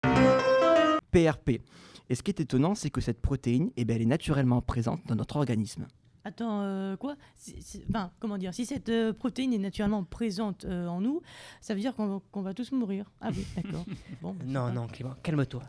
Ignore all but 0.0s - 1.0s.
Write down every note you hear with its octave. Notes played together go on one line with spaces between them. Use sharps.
C2
C4
C5
E4
D#4